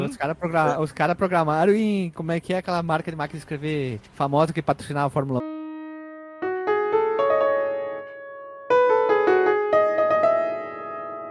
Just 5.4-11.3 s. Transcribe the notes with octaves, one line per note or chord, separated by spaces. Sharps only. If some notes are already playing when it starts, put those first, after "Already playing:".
Already playing: D#4
F#4
G#4
A4
C#5
D#5
C#5
B4
A4
G#4
F#4
G#4
D#5
D#5
D#5
E5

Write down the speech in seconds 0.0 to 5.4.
Os caras progra cara programaram em. Como é que é aquela marca de máquina de escrever famosa que patrocinava a Fórmula